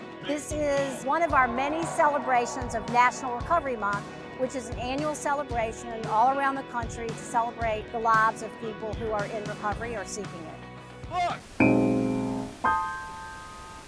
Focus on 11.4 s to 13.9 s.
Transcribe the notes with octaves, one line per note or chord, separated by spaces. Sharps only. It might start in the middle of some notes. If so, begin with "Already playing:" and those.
B1 G#3 C4 D7 D#7
A5 C6 D#6 G6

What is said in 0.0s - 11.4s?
This is one of our many celebrations of National Recovery Month, which is an annual celebration all around the country to celebrate the lives of people who are in recovery or seeking it. Look,